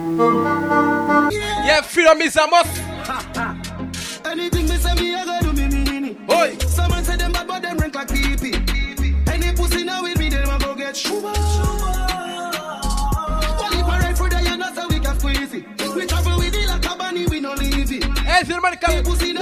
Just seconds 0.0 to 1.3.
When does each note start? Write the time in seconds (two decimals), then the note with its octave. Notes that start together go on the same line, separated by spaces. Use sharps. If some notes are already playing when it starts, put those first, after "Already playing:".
Already playing: E3
0.18 A#3
0.31 G2
0.44 D4
0.70 A#3 D4
1.08 G3 D4